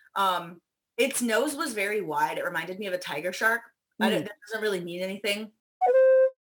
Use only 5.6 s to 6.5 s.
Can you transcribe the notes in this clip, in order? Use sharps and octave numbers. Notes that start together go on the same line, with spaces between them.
F#5
B4
C5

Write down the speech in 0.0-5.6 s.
Um, its nose was very wide. It reminded me of a tiger shark. Don't, that doesn't really mean anything.